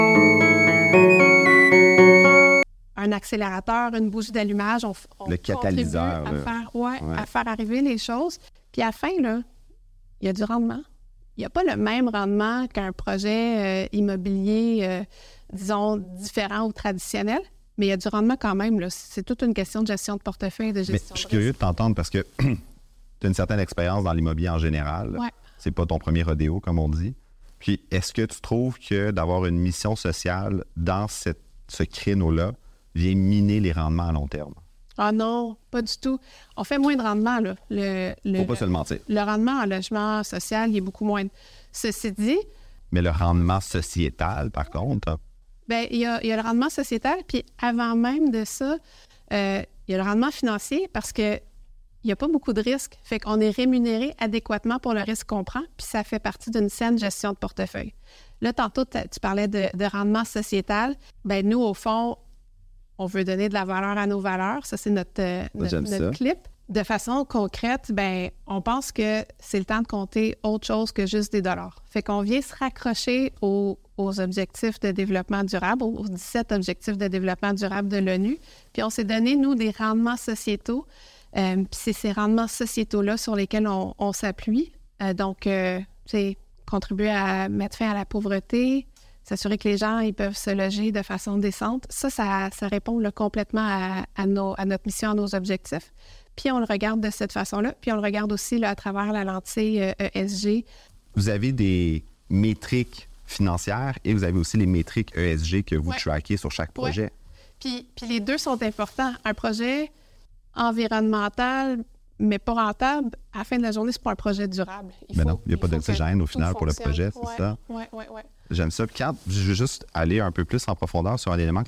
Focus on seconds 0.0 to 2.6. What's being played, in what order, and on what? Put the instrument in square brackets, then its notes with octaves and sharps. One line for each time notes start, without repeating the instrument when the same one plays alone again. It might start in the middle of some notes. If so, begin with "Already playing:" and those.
Already playing: [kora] E3 A3 [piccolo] C#7
[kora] G#2
E4
E3
[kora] F#3 [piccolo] D#7
[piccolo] D#7
[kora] C#4 [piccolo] C#7
[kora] F#4 [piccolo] B6
[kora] F#3 [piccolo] C#7
[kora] F#3
C#4